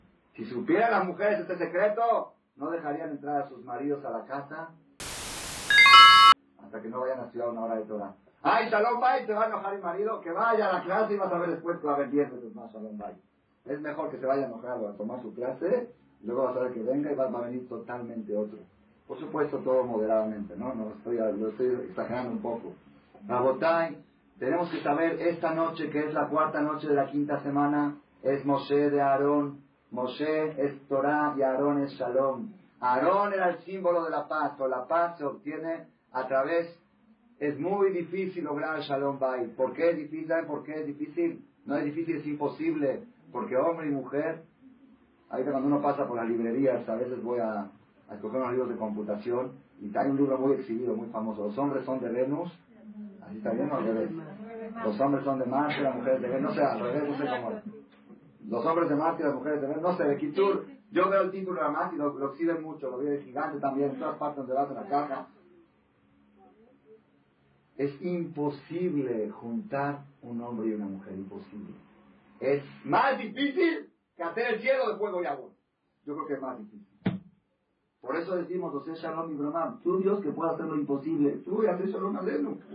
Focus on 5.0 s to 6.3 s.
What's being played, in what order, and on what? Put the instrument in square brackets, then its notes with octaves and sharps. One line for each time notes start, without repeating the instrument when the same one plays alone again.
[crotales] G#6
C7
C#6
E6